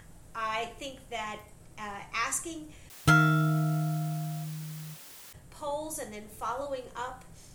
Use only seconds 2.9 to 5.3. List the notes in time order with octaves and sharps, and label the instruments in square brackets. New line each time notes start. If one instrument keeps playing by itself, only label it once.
[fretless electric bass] D#3 [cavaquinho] E5 F5